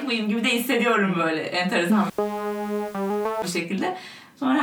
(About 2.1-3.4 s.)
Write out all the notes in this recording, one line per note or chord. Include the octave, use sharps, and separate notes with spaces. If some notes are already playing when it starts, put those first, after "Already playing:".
G#3
G3
G#3
A3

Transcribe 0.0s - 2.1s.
mıyım? gibi de hissediyorum böyle enteresan